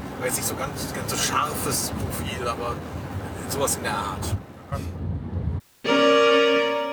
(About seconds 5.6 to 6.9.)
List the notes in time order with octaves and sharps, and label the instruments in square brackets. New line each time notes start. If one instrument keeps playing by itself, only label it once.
[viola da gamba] C#4 A#4 D5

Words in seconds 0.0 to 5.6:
war jetzt nicht so ganz, ganz so scharfes Profil, aber sowas in der Art.